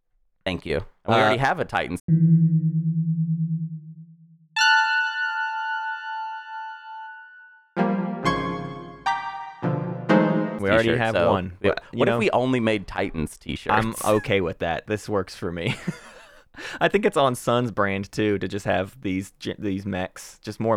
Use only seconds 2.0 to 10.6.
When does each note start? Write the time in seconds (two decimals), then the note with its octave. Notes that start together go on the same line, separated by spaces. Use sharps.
2.08 D#3 E3
4.56 A5 F6 F#6
7.77 F3 G3 A#3
8.23 G#1 C#3 F3 C6 C#6 G#6
9.06 G5 A#5 D6 G6 B6
9.62 B2 D3 F3
10.09 E3 F#3 G#3 A3 D#4 C5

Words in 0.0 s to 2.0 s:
Thank you. We Uh, already have a Titans.